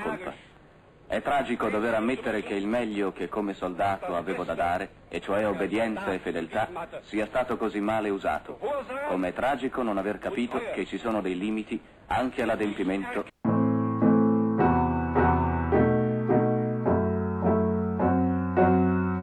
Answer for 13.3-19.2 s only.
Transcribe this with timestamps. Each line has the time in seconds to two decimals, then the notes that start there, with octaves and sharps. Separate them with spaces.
13.45 A2 E3 A3 C4
14.02 A2 E3 A3 C4
14.58 E2 C3 E3 B3 F#4
15.15 E2 C3 E3 B3 F#4
15.72 B2 A3 D#4 G4
16.29 B2 A3 D#4 G4
16.86 F#2 F#3 A3 E4 G4
17.42 F#2 F#3 A3 E4 G4
17.99 F#2 F#3 C4 F#4
18.57 F#2 F#3 C4 F#4